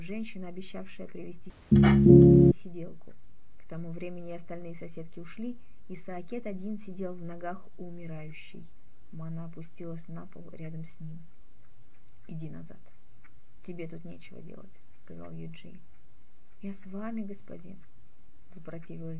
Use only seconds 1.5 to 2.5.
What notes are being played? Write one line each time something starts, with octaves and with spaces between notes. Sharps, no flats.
C#2
C#3 F3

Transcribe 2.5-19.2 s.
сиделку. К тому времени остальные соседки ушли, и Саакет один сидел в ногах у умирающей. Мана опустилась на пол рядом с ним. «Иди назад. Тебе тут нечего делать»,— сказал Юджи. «Я с вами, господин»,— запротивилась